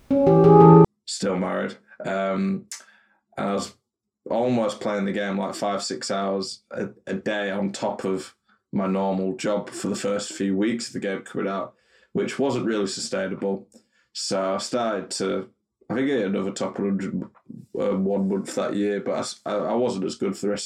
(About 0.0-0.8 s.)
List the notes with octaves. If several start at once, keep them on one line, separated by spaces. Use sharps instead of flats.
C#4
E3 G4
E3 G#4
E3 A4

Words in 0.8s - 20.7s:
still married. Um, and I was almost playing the game like five, six hours a, a, day on top of my normal job for the first few weeks of the game coming out, which wasn't really sustainable. So I started to, I think I hit another top 100 uh, one month that year, but I, I wasn't as good for the rest of